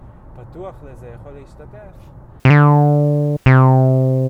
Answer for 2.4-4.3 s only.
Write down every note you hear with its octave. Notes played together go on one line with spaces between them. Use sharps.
C3
D3
C3